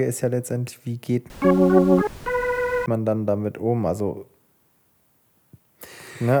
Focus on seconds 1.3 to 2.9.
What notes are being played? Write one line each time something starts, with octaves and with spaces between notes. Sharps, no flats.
F#3 C#4 C#5
F#4
G#4
B4